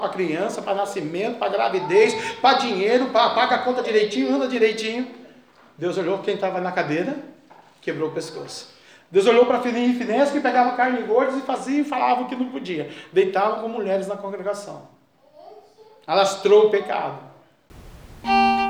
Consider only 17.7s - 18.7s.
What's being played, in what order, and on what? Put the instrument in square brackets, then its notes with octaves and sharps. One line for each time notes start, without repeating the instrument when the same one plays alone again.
[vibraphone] A#3 G5 [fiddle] G4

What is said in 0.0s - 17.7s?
para a criança, para nascimento, para gravidez, para dinheiro, para pagar a conta direitinho, anda direitinho. Deus olhou quem estava na cadeira, quebrou o pescoço. Deus olhou para Fininho e Finés que pegava carne gordas e fazia e falava o que não podia. Deitavam com mulheres na congregação alastrou o pecado.